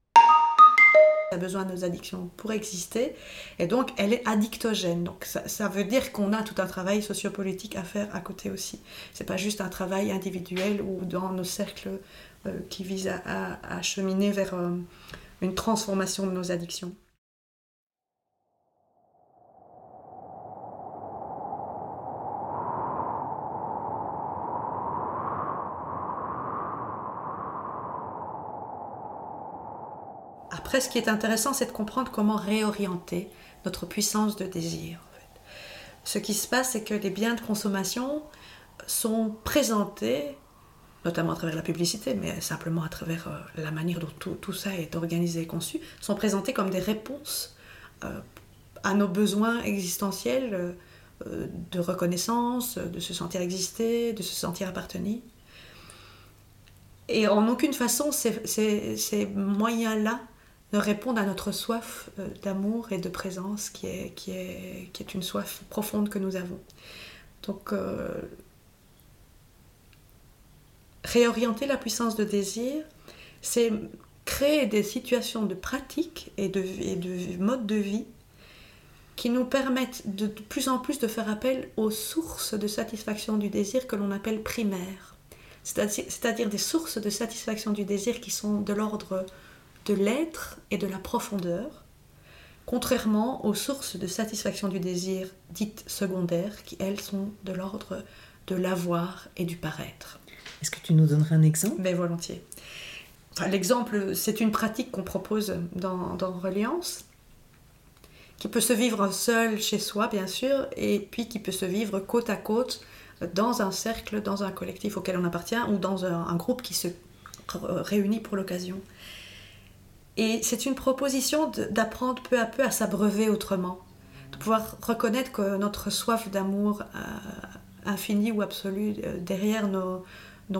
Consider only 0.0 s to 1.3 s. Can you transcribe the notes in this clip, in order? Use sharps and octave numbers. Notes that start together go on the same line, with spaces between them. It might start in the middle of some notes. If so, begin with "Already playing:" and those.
A#5
D#6
D#6
C7
D#5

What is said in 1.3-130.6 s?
a besoin de nos addictions pour exister, et donc elle est addictogène. Donc ça, veut dire qu'on a tout un travail sociopolitique à faire à côté aussi. C'est pas juste un travail individuel ou dans nos cercles euh, qui visent à, cheminer vers une transformation de nos addictions. Ce qui est intéressant, c'est de comprendre comment réorienter notre puissance de désir. Ce qui se passe, c'est que les biens de consommation sont présentés, notamment à travers la publicité, mais simplement à travers euh, la manière dont tout, ça est organisé et conçu, sont présentés comme des réponses euh, à nos besoins existentiels euh, de reconnaissance, de se sentir exister, de se sentir appartenir. Et en aucune façon, ces moyens-là de répondre à notre soif euh, d'amour et de présence qui est, une soif profonde que nous avons. Donc, euh, réorienter la puissance de désir, c'est créer des situations de pratique et de, et de mode de vie qui nous permettent de, plus en plus de faire appel aux sources de satisfaction du désir que l'on appelle primaires. C'est-à-dire des sources de satisfaction du désir qui sont de l'ordre de l'être et de la profondeur, contrairement aux sources de satisfaction du désir dites secondaires, qui elles sont de l'ordre de l'avoir et du paraître. Est-ce que tu nous donnerais un exemple? Mais volontiers. Enfin, L'exemple, c'est une pratique qu'on propose dans, dans Reliance, qui peut se vivre seul chez soi, bien sûr, et puis qui peut se vivre côte à côte dans un cercle, dans un collectif auquel on appartient, ou dans un, un groupe qui se réunit pour l'occasion. Et c'est une proposition d'apprendre peu à peu à s'abreuver autrement, de pouvoir reconnaître que notre soif d'amour euh, infini ou absolu euh, derrière nos, nos